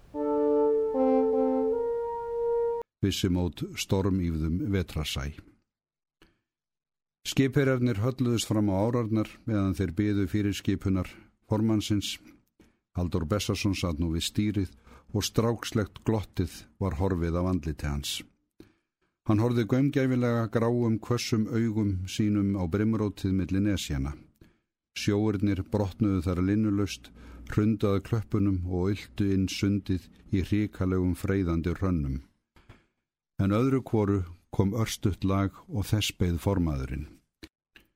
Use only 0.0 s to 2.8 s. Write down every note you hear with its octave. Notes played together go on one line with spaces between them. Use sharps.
D4 A4
C4
C4
A#4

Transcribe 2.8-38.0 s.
vissi mót stormýfðum vetrasæ. Skipherjarnir hölluðist fram á árarnar meðan þeir byðu fyrir skipunar formansins. Haldur Bessarsson satt nú við stýrið og strákslegt glottið var horfið af andliti hans. Hann horfið gömgæfilega gráum kvössum augum sínum á brimrótið millir nesjana. Sjóurnir brotnuðu þar linnulöst, hrundaðu klöppunum og yldu inn sundið í ríkalegum freyðandi rönnum. En öðru kvoru kom örstutt lag og þess beigð formaðurinn.